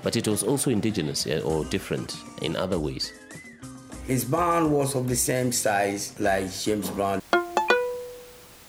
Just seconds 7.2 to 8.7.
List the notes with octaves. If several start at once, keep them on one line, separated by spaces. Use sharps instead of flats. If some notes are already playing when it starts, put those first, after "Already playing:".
F4
A5
B4